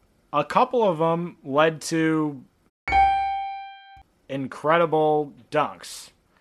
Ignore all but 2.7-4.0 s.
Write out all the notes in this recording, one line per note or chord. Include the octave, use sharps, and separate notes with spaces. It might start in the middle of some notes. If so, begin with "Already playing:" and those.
G5 C#7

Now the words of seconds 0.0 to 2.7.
a couple of them led to